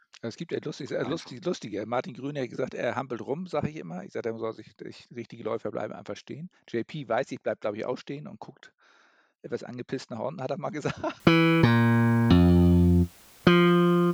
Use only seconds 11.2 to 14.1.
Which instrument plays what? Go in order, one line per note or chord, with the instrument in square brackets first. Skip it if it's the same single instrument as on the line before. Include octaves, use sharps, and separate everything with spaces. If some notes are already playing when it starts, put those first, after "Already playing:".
[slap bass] E3
A#2
F2
F3